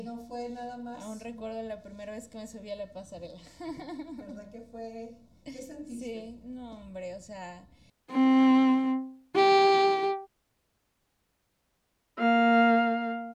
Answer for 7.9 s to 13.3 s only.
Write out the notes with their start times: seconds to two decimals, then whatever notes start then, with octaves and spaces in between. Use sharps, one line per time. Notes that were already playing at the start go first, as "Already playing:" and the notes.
8.11 C4
9.35 G4
12.18 A#3 F5